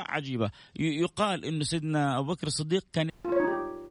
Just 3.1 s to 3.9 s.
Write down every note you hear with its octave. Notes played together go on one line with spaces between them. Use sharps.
F4
C#5
D#4
G4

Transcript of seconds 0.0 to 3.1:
عجيبة. يقال إنه سيدنا أبو بكر الصديق كان